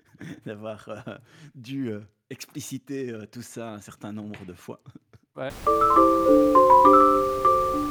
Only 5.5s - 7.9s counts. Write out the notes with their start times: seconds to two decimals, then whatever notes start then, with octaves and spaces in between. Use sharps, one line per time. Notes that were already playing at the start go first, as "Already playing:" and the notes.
5.66 E4 A4 D5 D6
5.81 E6
5.90 C6
5.96 E4 G4 C5 D6
6.26 D4 A4 C5
6.55 F#4 C5 C6
6.70 B5
6.85 D4 G4 C5 D6
6.93 E6
7.00 D6
7.14 G4 C5
7.45 F#4 A4 C5 D6
7.74 D4